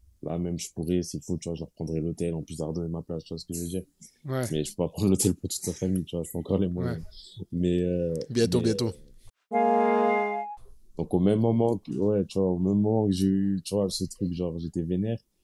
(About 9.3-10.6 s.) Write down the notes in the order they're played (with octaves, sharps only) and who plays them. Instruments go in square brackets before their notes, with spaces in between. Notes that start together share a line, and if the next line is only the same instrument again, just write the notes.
[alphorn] G#3 [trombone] A#3 [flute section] F5 [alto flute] G#5